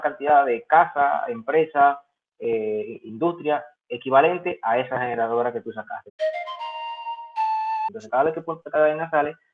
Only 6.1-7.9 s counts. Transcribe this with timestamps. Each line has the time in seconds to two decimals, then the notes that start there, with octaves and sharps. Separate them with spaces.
6.20 D#5
6.33 F5
6.46 C6
6.59 A#5
7.36 A5